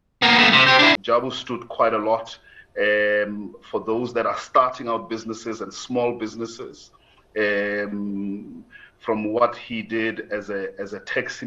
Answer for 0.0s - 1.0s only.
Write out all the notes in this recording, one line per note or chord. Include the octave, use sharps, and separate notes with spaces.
A#3 B3
A3 B3
C3
G4 C5
D4 E4